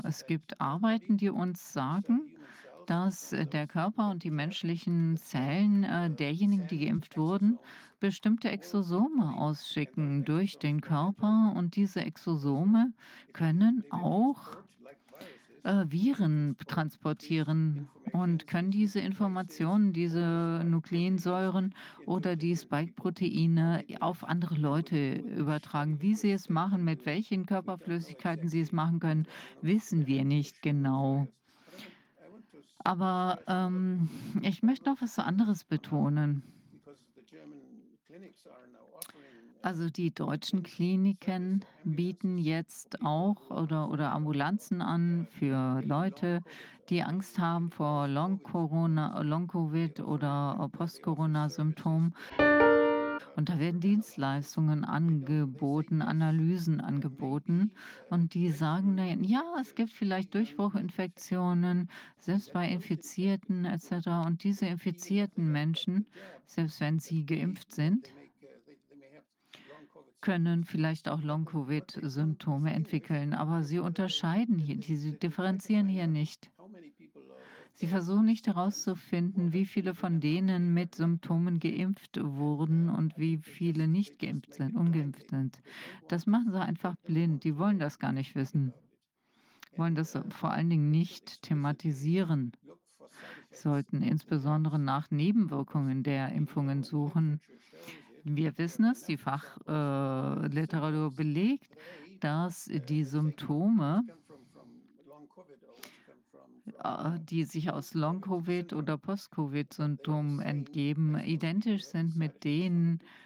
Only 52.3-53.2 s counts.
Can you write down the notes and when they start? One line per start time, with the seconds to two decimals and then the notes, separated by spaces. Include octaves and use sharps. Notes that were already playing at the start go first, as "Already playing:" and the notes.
52.39 D4
52.60 A#4